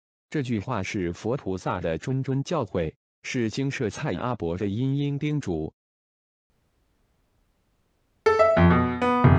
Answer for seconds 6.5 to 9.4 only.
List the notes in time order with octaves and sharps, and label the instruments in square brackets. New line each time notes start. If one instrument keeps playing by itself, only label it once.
[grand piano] A4
E5
F2
B2
B3
F1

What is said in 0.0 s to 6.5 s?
这句话是佛菩萨的谆谆教诲，是精舍蔡阿伯的殷殷叮嘱。